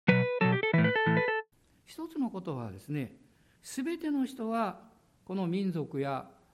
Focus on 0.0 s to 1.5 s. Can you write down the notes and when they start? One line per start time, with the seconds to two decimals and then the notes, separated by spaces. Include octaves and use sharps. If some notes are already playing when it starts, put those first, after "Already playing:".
0.08 B2 F#3 B4
0.41 B2 F#3 A4
0.52 G4
0.63 A4
0.73 E3 B4
0.78 A2
0.84 B4
0.96 A4
1.06 A2 E3
1.17 B4
1.28 A4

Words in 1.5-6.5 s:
一つのことはですね、すべての人は、この民族や